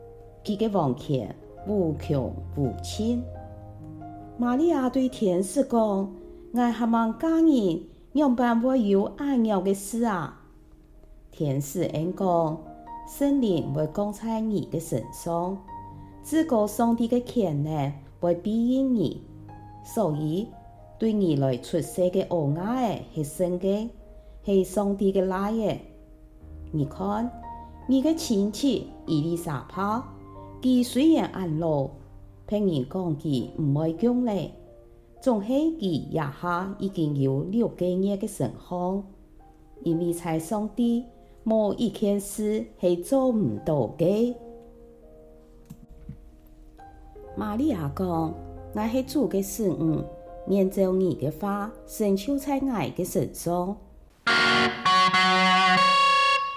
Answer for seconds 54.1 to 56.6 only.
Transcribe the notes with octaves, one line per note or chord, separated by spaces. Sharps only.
A#3 F#4
F#3
F#3
C5 C#5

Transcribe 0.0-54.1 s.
佢的王权无穷无尽。玛利亚对天使讲：“我还望嫁人，样办会有安样的事啊？”天使应讲：“圣灵会降在你的身上，至高上帝的权能会庇荫你，所以对你来出世的儿子是圣的，是上帝的孩儿。你看，你的亲戚伊丽莎白，佢虽然安老，别人讲佢唔会讲嘞，总系佢也下已经有六个月的身份，因为在上帝冇一件事系做唔到的。玛利亚讲：“我系主的使女，念照你的话，成就在我的身上。”